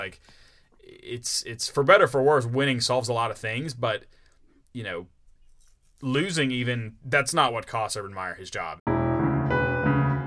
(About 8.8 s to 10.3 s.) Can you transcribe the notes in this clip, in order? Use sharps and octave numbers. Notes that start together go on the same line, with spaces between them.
E1 E4
D2 C#3
E1 B4
D2 C#3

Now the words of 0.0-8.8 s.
Like it's it's for better for worse, winning solves a lot of things, but you know, losing even that's not what cost Urban Meyer his job.